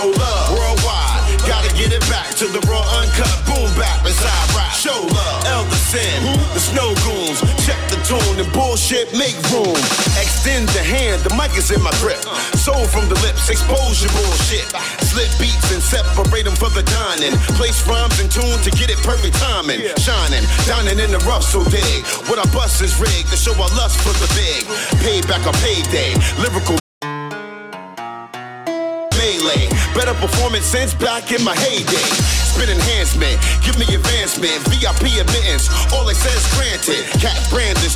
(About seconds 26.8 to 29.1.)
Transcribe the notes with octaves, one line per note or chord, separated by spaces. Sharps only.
D3
G#3
F#2
A#2
B2
E4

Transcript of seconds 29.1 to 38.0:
melee. Better performance since back in my heyday. Spin enhancement give me advancement. VIP admittance all access granted. Cat brandis